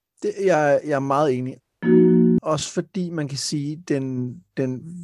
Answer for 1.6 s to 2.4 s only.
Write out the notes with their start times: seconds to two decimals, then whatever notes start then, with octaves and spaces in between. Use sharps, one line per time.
1.83 F3 A#3 D#4 F#4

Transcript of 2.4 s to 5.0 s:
Også fordi man kan sige, den, den,